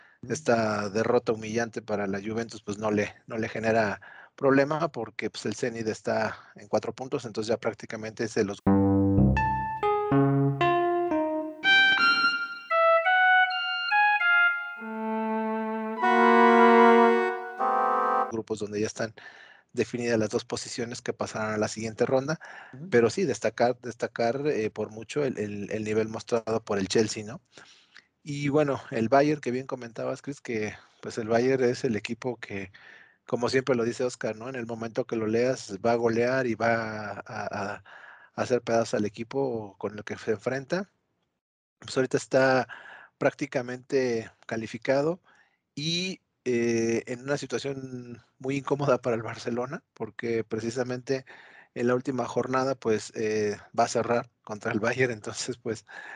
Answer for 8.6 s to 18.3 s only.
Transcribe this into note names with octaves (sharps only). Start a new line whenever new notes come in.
G2
C2
A5
G#4
C#3
F4
D#4
G5
F6
E5
F#5
F6
G#5
F5
A3
A#3 F4 F#4 B5
A3 B3 C4 G4